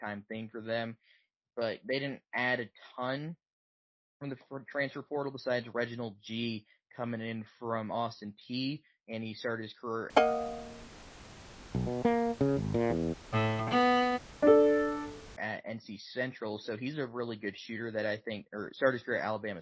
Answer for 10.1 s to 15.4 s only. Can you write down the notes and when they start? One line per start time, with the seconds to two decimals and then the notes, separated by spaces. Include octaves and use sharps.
10.16 A#3 D#5 F#5
11.75 B1
11.87 B2
12.05 A#3
12.41 C#3
12.57 G#1
12.74 A#2
12.90 E2
13.32 A2
13.70 B3
14.42 D4 A4